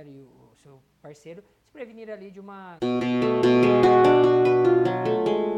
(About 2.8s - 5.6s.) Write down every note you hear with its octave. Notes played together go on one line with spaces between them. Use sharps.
B2
B2
A3
B2
G#3
F#4
D4
F#4
B4
F4
F#3
A3
G#3